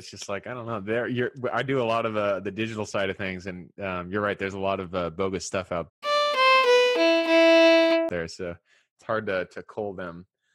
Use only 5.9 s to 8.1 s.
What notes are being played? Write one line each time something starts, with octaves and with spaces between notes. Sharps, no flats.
D5
C5
B4
E4
E4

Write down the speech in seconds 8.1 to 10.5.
there, so it's hard to to cull them.